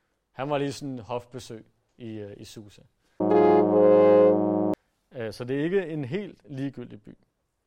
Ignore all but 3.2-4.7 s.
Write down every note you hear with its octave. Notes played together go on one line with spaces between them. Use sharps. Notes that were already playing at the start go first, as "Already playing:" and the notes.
Already playing: G#2 F#3
F4 G#4
G#4 C5